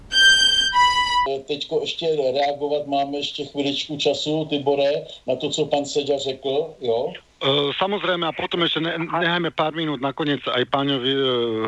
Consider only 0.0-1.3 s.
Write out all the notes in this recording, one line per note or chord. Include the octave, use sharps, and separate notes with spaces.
G6
B5